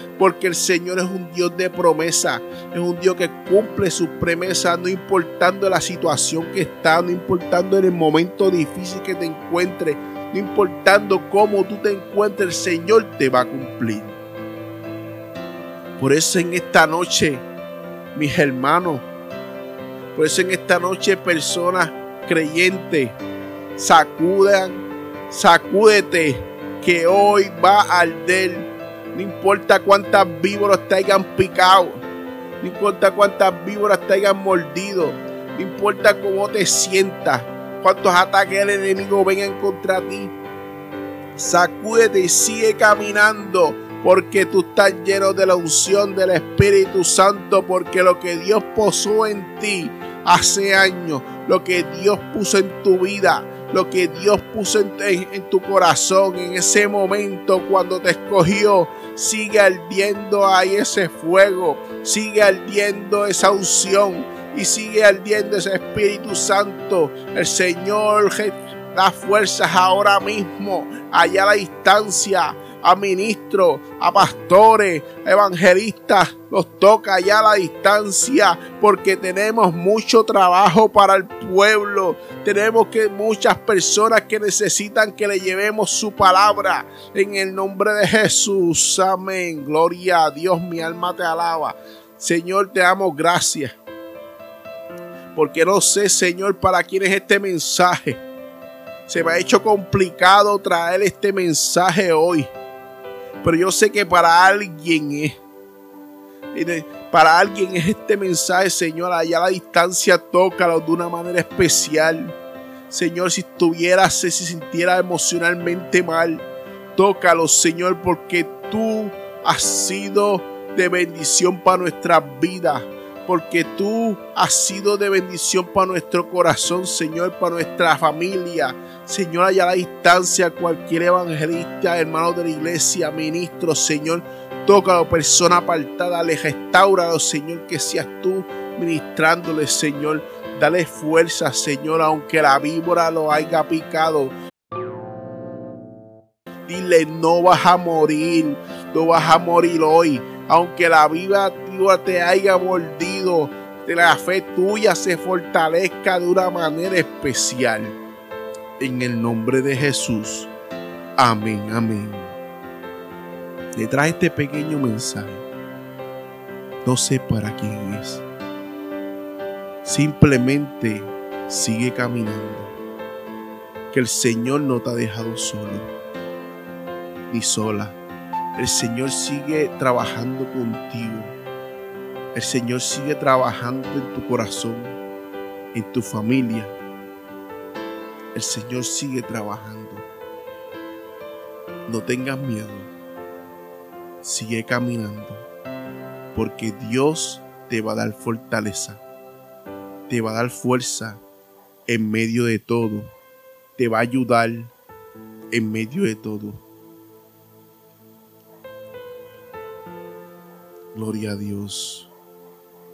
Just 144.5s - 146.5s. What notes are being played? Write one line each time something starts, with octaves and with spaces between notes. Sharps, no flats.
B1 A2 F3 F#4 D6